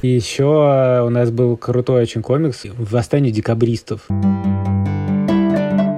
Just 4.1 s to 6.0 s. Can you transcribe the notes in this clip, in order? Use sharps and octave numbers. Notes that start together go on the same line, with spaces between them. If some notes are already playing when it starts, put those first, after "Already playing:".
Already playing: G2 E4
G3
G2
G2
D3
G3
G3 E4 E5
D3
D4 D5
G3
E5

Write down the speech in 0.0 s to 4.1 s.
И еще у нас был крутой очень комикс «Восстание декабристов».